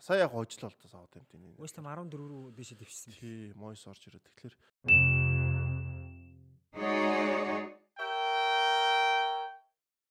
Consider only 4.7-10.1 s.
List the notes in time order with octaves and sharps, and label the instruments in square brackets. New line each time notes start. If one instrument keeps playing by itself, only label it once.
[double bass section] F2 C3 [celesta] E7
[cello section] G#3 D#4 F#4 G#4 C#5 D5
[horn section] A#4 C#5 E5 G5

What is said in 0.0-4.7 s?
Сая яг хожлоо л та саад юм тийм. West Ham 14 рүү дэше дэвшсэн. Тий, Мойс орж ирээд тэгэхээр